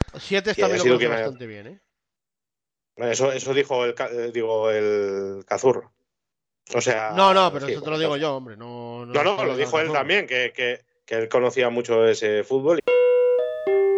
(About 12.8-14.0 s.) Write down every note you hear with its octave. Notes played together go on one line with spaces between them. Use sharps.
B4
D#5
G4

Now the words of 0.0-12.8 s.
Siete lo conoce quien ha- bastante bien, ¿eh? Eso, eso dijo el, ca- eh, digo, el Cazurro. O sea. No, no, pero sí, eso te lo digo yo, hombre. No, No, no, lo dijo él también, que, que, que él conocía mucho ese fútbol